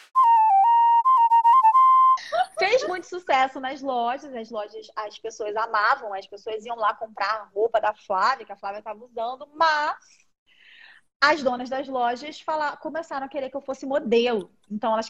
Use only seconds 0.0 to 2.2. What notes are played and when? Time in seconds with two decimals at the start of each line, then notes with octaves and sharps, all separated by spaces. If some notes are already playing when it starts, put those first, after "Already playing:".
0.16 C6
0.24 A#5
0.37 A5
0.50 G5
0.64 A#5
1.05 C6
1.17 A#5
1.30 A#5
1.44 A#5
1.53 C6
1.63 A5
1.74 C6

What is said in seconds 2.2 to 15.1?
Fez muito sucesso nas lojas, as lojas, as pessoas amavam, as pessoas iam lá comprar roupa da Flávia, que a Flávia estava usando, mas as donas das lojas falar, começaram a querer que eu fosse modelo. Então elas